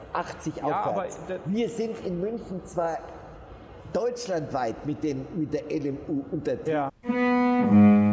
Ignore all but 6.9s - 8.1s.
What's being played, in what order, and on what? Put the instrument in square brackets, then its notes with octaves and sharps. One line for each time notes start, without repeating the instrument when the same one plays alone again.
[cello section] B3
G#2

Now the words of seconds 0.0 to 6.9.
80 ja, aufwärts. Aber, wir sind in München zwar deutschlandweit mit, den, mit der LMU und der TU ja.